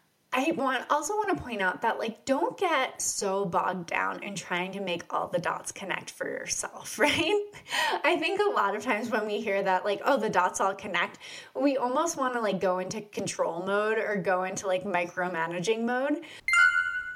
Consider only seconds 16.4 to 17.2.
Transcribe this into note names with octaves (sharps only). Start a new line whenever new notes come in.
C7
F6
F#6